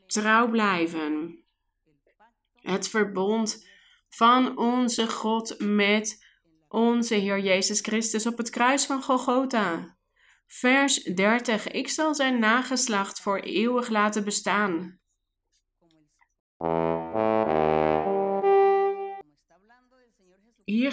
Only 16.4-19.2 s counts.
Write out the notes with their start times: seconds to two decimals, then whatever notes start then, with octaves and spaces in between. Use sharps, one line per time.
16.61 E2
17.14 A2
17.46 D#2
18.06 G3
18.42 G4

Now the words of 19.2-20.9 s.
Hier